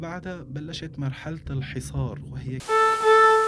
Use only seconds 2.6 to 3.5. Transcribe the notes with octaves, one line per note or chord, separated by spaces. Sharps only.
A4
A4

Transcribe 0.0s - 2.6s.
بعدها بلشت مرحلة الحصار وهي